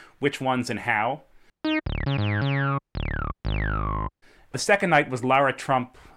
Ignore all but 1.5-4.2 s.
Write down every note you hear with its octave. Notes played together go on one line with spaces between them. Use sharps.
D#4
D1
C#3
G#2
C#3
D1
G#1